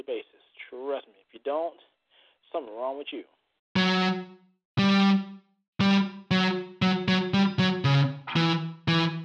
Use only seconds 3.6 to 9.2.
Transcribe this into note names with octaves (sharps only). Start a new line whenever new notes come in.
F#3
G3
G3
F#3
F#3
F#3
G3
F#3
C#3
E3
E3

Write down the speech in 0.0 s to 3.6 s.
basis. Trust me, if you don't, something wrong with you.